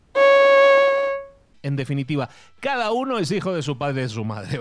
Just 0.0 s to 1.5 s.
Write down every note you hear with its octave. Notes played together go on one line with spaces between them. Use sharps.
C#5